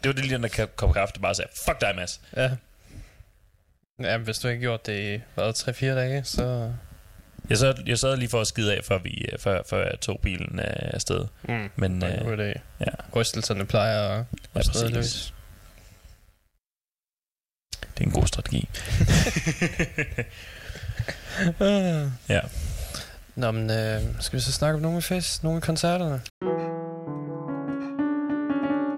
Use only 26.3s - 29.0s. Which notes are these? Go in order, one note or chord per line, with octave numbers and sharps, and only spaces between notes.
F#3
E3
D3
E3
C#4
C#4
D4
D4
C#4
C#4
D4